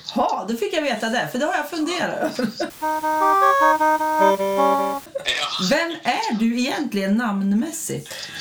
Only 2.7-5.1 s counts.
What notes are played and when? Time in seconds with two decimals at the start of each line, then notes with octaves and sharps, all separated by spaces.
2.82 D#4
3.02 D#4
3.21 G4
3.41 C#5
3.61 D#4
3.80 D#4
4.00 D#4
4.20 G3
4.38 G3
4.58 C#4
4.78 G3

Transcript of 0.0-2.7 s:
Ja, då fick jag veta det, för det har jag funderat över.